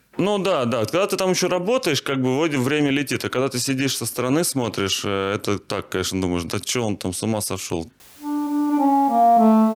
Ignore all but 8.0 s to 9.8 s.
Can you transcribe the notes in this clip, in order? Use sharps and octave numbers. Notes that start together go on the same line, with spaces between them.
D4
D4
D4
C#4
A#3
A3